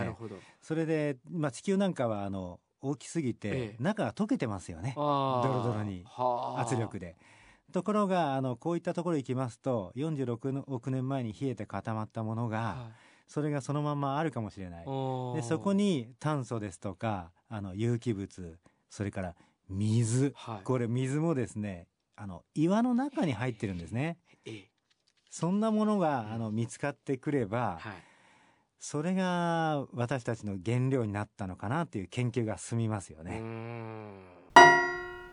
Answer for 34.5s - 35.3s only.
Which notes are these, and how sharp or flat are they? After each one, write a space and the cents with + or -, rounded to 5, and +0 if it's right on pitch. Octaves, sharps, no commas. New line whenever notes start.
F4 +45 F5 +0 A#5 +45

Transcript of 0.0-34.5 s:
なるほど。それで、まあ、地球なんかはあの大きすぎて、ええ。中が溶けてますよね。ドロドロに。はあ。圧力で。ところがあのこういったところ行きますと46億年前に冷えて固まったものがは それがそのままあるかもしれない。でそこに炭素ですとかあの有機物それから水、はい。これ水もですねあの岩の中に入ってるんですね。ええ。そんなものがあの見つかってくれば、はい。それが私たちの原料になったのかなっていう研究が進みますよね。ん。